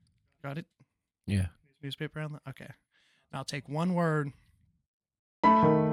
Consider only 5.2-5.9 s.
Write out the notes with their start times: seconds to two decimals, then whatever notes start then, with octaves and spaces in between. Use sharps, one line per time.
5.44 A3 B5
5.63 D#3